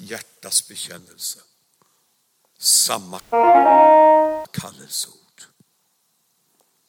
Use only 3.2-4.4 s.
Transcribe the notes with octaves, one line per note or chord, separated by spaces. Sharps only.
A#3
F4
C#4
D#4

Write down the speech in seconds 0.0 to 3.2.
hjärtas bekännelse. Samma